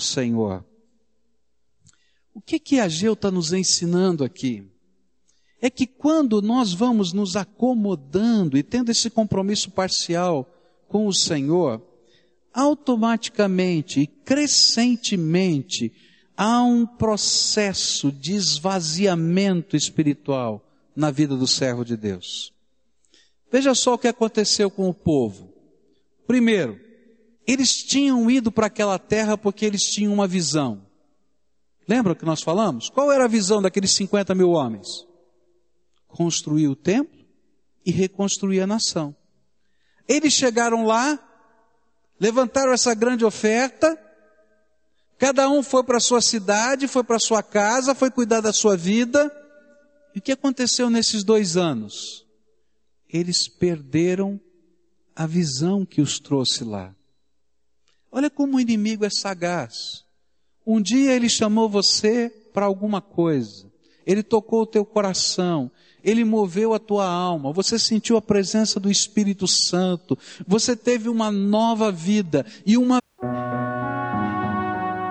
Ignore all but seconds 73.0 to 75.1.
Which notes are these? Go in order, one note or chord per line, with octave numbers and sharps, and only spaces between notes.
B2 F#4
B2
C#4
G#2
G#2
F#3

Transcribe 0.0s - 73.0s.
Senhor. O que que Ageu está nos ensinando aqui? É que quando nós vamos nos acomodando e tendo esse compromisso parcial com o Senhor, automaticamente e crescentemente há um processo de esvaziamento espiritual na vida do servo de Deus. Veja só o que aconteceu com o povo. Primeiro, eles tinham ido para aquela terra porque eles tinham uma visão. Lembra que nós falamos? Qual era a visão daqueles 50 mil homens? Construir o templo e reconstruir a nação. Eles chegaram lá, levantaram essa grande oferta, Cada um foi para sua cidade, foi para sua casa, foi cuidar da sua vida, E o que aconteceu nesses dois anos? Eles perderam a visão que os trouxe lá. Olha como o inimigo é sagaz. Um dia ele chamou você para alguma coisa. Ele tocou o teu coração. Ele moveu a tua alma. Você sentiu a presença do Espírito Santo. Você teve uma nova vida e uma